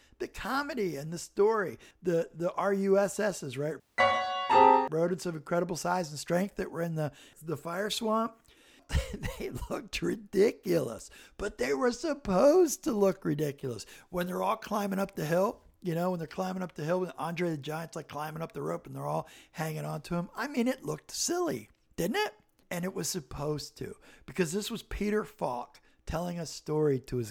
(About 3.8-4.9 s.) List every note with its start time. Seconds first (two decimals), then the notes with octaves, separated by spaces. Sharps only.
3.98 C#5 F#5 B6
4.50 C4 G4 G#4 A5 A#5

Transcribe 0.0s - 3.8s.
the comedy and the story. The the RUSSs, right?